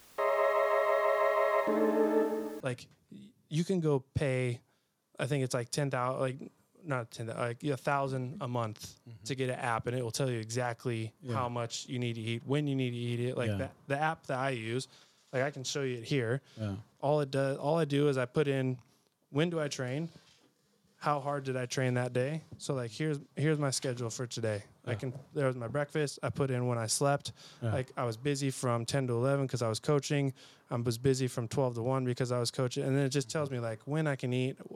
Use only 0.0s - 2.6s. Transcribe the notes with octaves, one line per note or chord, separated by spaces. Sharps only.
G#4 C#5 D#5 E5 A#5 C6
A3 D4 D#4 G#4 A4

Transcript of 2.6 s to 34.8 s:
like you can go pay I think it's like ten thousand like not ten like a thousand a month to get an app and it will tell you exactly Mm-hmm. Yeah. how much you need to eat, when you need to eat it. Like Yeah. that the app that I use, like I can show you it here. Yeah. All it does all I do is I put in when do I train? How hard did I train that day? So like here's here's my schedule for today. I can there was my breakfast. I put in when I slept. Like I was busy from ten to eleven because I was coaching. I was busy from twelve to one because I was coaching. And then it just tells me like when I can eat,